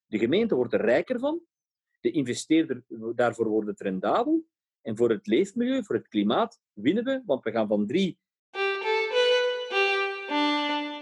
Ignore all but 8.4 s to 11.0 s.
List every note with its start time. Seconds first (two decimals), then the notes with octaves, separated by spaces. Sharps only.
8.55 G4
8.83 A4
9.13 B4
9.72 G4
10.31 D4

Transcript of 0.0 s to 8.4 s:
De gemeente wordt er rijker van, de investeerder, daarvoor wordt het rendabel, en voor het leefmilieu, voor het klimaat, winnen we, want we gaan van drie